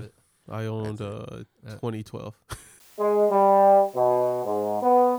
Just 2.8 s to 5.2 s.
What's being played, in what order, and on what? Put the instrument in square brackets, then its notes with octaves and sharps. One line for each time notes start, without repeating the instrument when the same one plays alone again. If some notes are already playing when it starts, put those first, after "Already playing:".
[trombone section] G#3
G3
B2
G#2
B3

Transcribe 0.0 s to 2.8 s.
it. I owned That's uh, Uh, 2012.